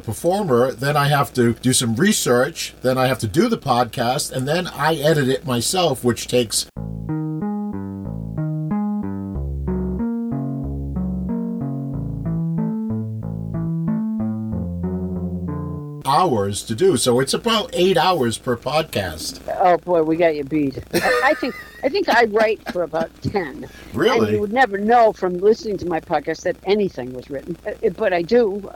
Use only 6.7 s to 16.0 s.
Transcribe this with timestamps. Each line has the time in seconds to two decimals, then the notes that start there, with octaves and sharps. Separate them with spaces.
6.77 A1
7.09 D#3
7.42 G#3
7.73 G2
8.05 A1
8.38 D#3
8.71 G#3
9.03 G2
9.35 C#2
9.68 F#3
9.99 A#3
10.32 C#3
10.64 C#2
10.96 F#3
11.29 A#3
11.61 C#3
11.94 A1
12.26 E3
12.58 A3
12.90 A2
13.23 A1
13.54 E3
13.88 A3
14.20 A2
14.52 F2
14.83 F#3
15.16 F2
15.48 D3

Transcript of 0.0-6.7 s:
performer. Then I have to do some research. Then I have to do the podcast, and then I edit it myself, which takes